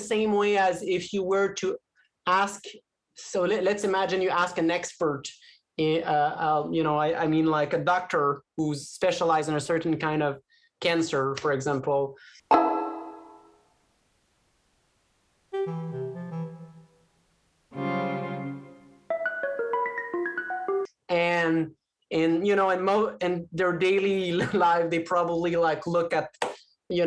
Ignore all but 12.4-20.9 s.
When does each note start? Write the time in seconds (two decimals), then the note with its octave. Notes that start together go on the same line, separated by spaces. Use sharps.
12.51 E4 G#4 A5
15.53 G4
15.66 E3
15.92 C3
16.14 F3
16.31 E3
17.74 C#3 F#3 G3 F4 C5
19.10 E5
19.26 F#6
19.43 C#5
19.59 A#4
19.73 B5
19.86 B6
19.98 A#6
20.14 F4
20.26 G#6
20.38 F#6
20.50 F#5
20.68 G4